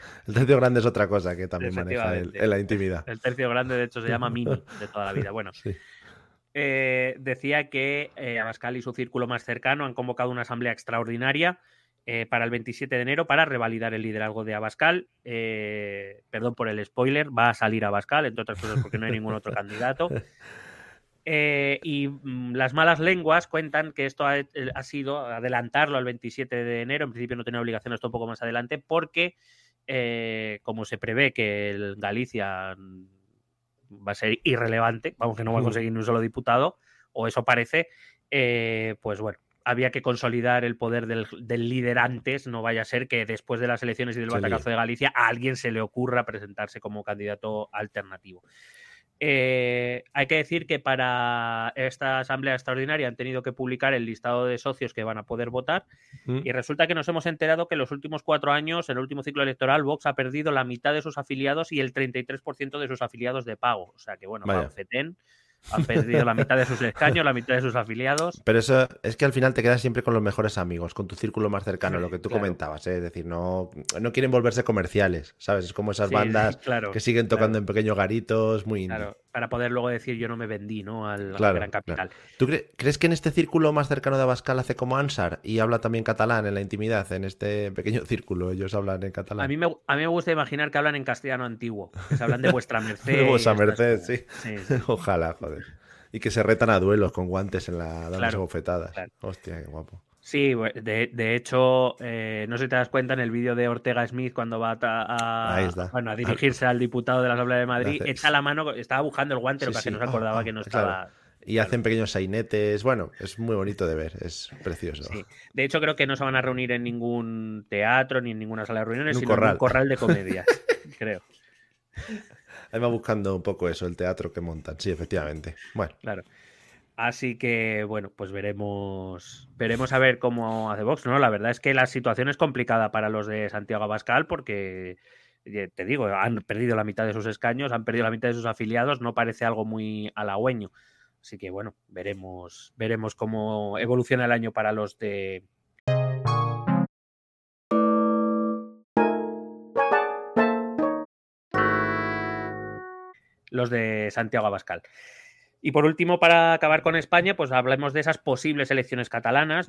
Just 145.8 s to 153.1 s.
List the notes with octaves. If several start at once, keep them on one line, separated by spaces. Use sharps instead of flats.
C3 G#4 D#5
A#2 D3 G#5 C#6 D#6
C#3 F3 G#3 C4
A3 E4 B4 D5 D6
A3 D#4 F4 A#4 G#5
A#4 C#5 G#5
G#4 D5 F#5 A5
A#3 A4 C5 E5 A5
D#4 C#5
G#1 A3 E4 F#4